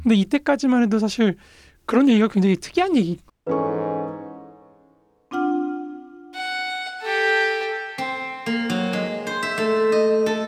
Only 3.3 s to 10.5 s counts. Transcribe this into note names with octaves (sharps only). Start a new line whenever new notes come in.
G#2 E3 C#4 A4 B4 C#6
C4 D4 F4 F#5 F6
F#5
G4 A4
C4
A#3
F#3
G#3
C5
E5
A3
D#5
A4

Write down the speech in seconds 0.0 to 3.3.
근데 이때까지만 해도 사실 그런 얘기가 굉장히 특이한 얘기.